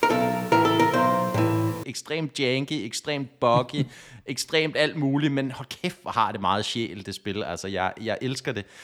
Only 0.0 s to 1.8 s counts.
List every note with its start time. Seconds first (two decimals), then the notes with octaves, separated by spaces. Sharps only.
0.03 A#4
0.10 B1 A4
0.52 A2 E3 A#4
0.65 A4
0.79 A#4
0.93 B1 C5
1.34 A2 E3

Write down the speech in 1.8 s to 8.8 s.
Ekstremt janky, ekstremt buggy, ekstremt alt muligt, men hold kæft, hvor har det meget sjæl, det spil. Altså, jeg, jeg elsker det.